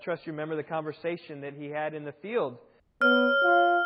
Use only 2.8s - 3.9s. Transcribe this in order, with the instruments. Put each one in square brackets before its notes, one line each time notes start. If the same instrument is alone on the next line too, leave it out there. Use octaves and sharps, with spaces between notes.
[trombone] B3 [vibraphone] C#5 [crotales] F6
[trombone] F4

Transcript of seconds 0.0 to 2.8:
I trust you remember the conversation that he had in the field